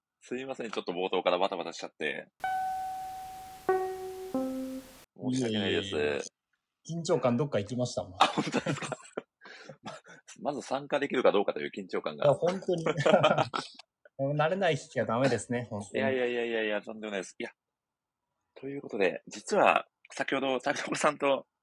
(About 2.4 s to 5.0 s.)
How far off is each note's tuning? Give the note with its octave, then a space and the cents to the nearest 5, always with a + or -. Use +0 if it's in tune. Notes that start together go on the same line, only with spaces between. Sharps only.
F#5 +35
F#4 +25
C4 +0